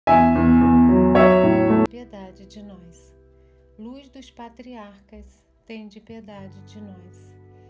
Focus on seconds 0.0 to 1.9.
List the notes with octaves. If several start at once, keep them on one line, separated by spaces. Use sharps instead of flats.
E2 E5 G#5
E2
E2
F#3
F#3 C#5 E5
A2
A3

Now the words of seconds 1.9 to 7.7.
piedade de nós. Luz dos patriarcas, tem de piedade de nós.